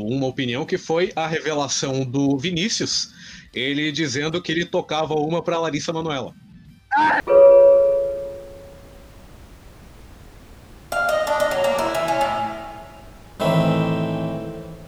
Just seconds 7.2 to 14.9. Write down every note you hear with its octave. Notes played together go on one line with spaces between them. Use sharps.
F4 G#4 A4 B4 C#5
F5
D#5
D4
D#5
F#3
A#3
E4
E3
C#4
A2
A2 D#3 E3 C4 E5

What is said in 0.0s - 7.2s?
Uma Opinião, que foi a revelação do Vinícius, ele dizendo que ele tocava uma pra Larissa Manoela. Ah,